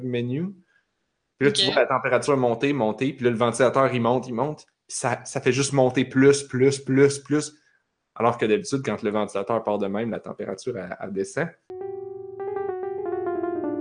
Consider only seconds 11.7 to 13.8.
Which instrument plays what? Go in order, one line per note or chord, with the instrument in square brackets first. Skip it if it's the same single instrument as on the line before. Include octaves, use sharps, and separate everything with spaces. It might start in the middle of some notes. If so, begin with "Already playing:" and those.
Already playing: [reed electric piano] F#4
G4
G4
G#4
G4
F#4
G4
G#4
F4
F#4
F4
E4
F4
D#4
D4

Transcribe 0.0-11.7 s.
menu. Puis là, tu vois la température monter, monter, puis là, le ventilateur, il monte, il monte. Puis ça, ça fait juste monter plus, plus, plus, plus. Alors que d'habitude, quand le ventilateur part de même, la température, elle, elle descend.